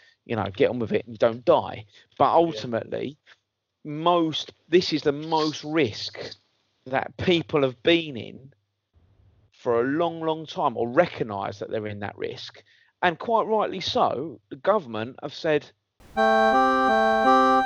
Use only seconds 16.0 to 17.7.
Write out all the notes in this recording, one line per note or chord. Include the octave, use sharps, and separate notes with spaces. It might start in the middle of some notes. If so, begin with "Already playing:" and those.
A3 G5
C4 G4
A3
C4 G4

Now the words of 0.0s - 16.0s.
you know get on with it and you don't die. But ultimately, most this is the most risk that people have been in for a long, long time or recognise that they're in that risk. And quite rightly so, the government have said,